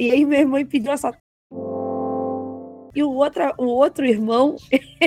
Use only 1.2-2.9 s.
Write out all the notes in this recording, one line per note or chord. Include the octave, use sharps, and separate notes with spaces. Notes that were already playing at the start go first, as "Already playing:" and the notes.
G2 F3 A3 C4